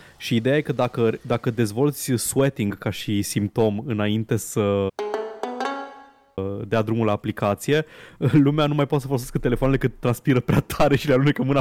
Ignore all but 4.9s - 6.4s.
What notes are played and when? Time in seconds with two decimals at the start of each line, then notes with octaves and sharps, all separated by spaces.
4.99 G#3
5.14 A3
5.43 B3
5.60 C4
5.65 C#4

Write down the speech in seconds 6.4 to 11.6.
dea drumul la aplicație, lumea nu mai poate să folosească telefoanele că transpiră prea tare și le alunecă mâna